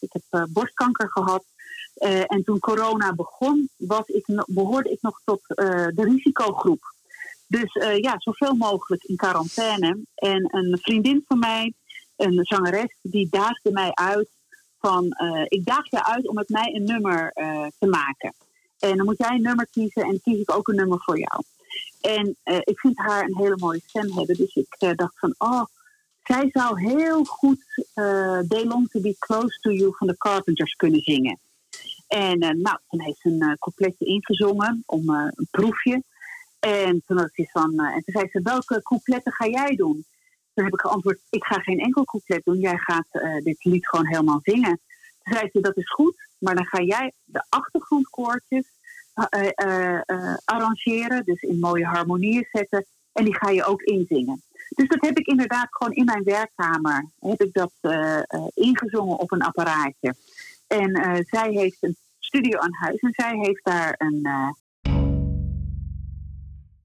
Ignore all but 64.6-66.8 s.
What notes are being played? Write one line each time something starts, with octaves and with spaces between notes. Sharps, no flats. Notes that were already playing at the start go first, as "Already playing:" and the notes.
F#1 C#2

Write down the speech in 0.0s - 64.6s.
Ik heb eh, borstkanker gehad. Eh, en toen corona begon, was ik, behoorde ik nog tot de risicogroep. Dus eh, ja, zoveel mogelijk in quarantaine. En een vriendin van mij, een zangeres, die daagde mij uit van... ik daag je uit om met mij een nummer te maken. En dan moet jij een nummer kiezen en kies ik ook een nummer voor jou. En ik vind haar een hele mooie stem hebben. Dus ik dacht van, oh, zij zou heel goed eh They Long To Be Close To You van de Carpenters kunnen zingen. En eh, nou, toen heeft ze een eh, coupletje ingezongen om een proefje. En toen, had ze van, en toen zei ze, welke coupletten ga jij doen? Toen heb ik geantwoord, ik ga geen enkel couplet doen. Jij gaat dit lied gewoon helemaal zingen. Toen zei ze, dat is goed, maar dan ga jij de achtergrondkoortjes arrangeren, dus in mooie harmonieën zetten. En die ga je ook inzingen. Dus dat heb ik inderdaad gewoon in mijn werkkamer heb ik dat eh, eh, ingezongen op een apparaatje. En eh, zij heeft een studio aan huis en zij heeft daar een,